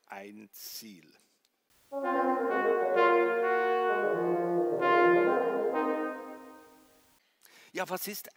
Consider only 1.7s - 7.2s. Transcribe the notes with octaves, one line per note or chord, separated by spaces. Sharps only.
C#4
C4 F4
C4
C4
A#3
G#3 F#4
A#3
F#3
A#3 F4
F#4
G#3
D#3
F3
F3
D#3
C3
C#3 F4
D#3
F3
G#3
C4
A#3
G#3
A#3
C4 D#4